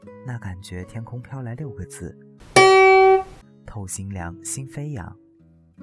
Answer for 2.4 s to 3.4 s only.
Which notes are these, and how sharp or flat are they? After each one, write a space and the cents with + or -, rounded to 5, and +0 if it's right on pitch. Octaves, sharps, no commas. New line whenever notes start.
G4 -45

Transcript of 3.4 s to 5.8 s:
透心凉，心飞扬。